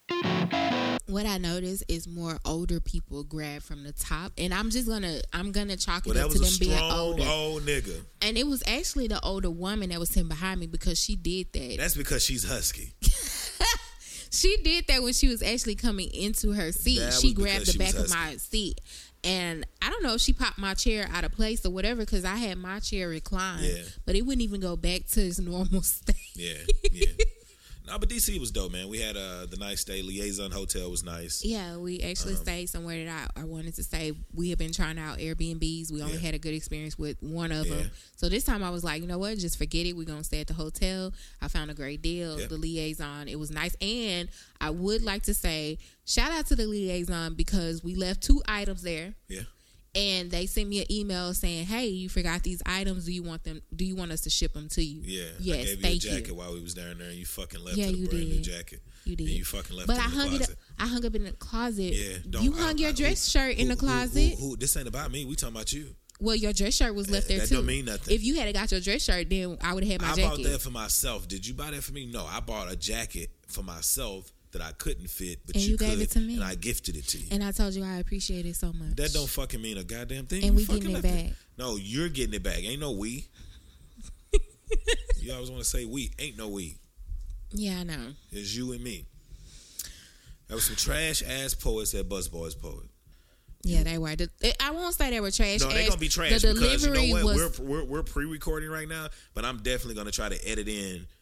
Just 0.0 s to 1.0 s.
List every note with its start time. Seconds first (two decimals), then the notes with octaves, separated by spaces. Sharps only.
0.11 F4
0.24 A2 D3 F3 F#4
0.52 C#4 E4 F5
0.70 B3 E4 A#4 C5